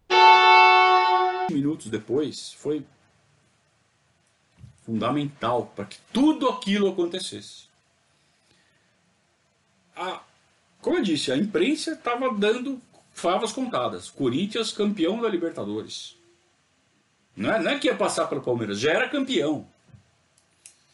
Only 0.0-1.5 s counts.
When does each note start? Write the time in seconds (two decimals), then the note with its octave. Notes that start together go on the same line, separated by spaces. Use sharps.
0.11 F#4 A4